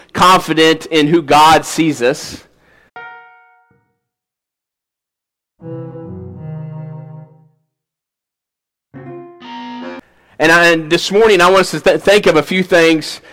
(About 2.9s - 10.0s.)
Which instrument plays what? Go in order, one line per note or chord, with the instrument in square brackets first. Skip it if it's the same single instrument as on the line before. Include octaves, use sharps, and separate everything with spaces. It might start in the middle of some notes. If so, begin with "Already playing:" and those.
[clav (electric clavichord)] A#4 [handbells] F#5
[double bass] C3 E3
F#2 B2
C3 D#3
[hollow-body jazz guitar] C#3 C4 F#4
F4
[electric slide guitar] B3 A#5
[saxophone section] F2